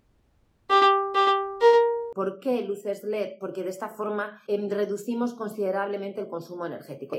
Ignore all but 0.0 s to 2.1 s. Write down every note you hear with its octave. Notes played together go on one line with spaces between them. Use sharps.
G4
G4
A#4